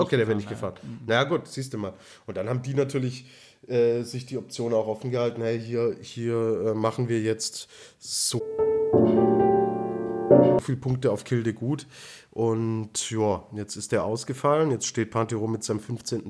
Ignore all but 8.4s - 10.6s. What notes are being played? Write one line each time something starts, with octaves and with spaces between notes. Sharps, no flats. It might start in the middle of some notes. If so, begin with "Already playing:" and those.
Already playing: A4
A4
A#2 F#3 A3 D4
G4
G4
C3 F#3 A#3 D4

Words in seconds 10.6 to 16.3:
viele Punkte auf Kilde gut. Und ja, jetzt ist der ausgefallen, jetzt steht Pantero mit seinem 15.